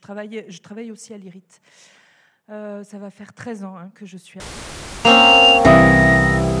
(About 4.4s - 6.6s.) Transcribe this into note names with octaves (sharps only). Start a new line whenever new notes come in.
A#3 C4 C#4 F7
C2 E3 E5 D#6 A#6